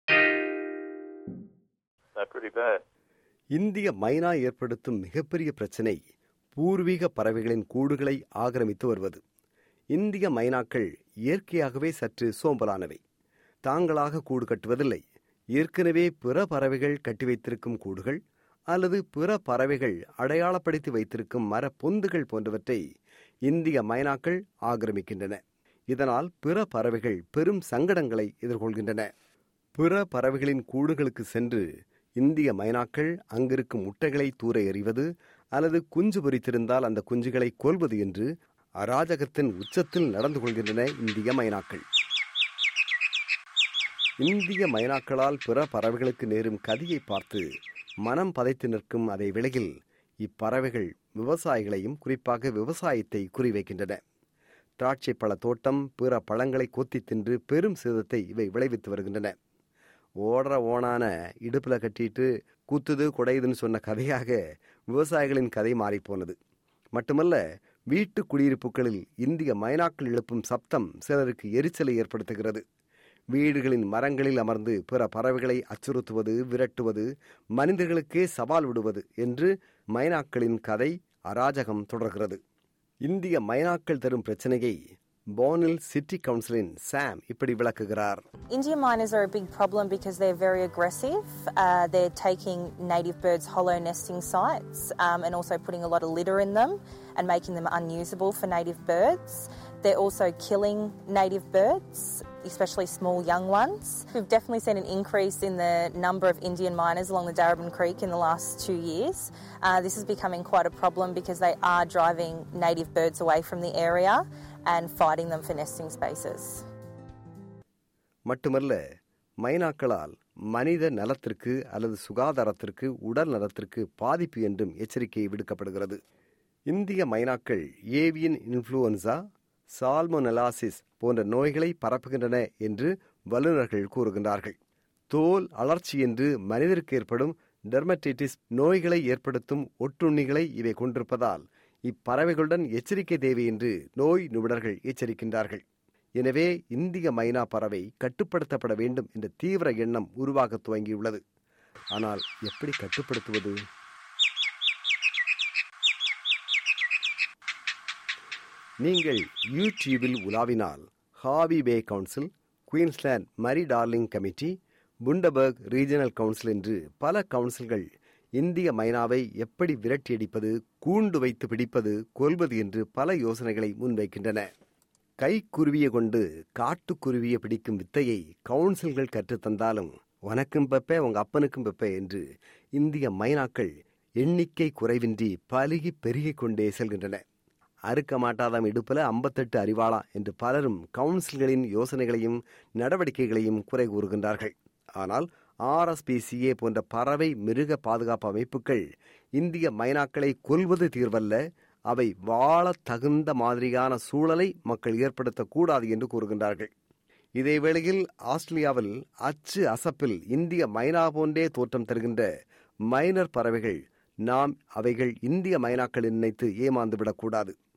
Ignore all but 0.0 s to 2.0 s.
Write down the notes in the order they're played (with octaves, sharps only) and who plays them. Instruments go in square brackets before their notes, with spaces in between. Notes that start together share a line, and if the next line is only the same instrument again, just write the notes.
[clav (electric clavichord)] D#4 F4 G4 A#4 D#5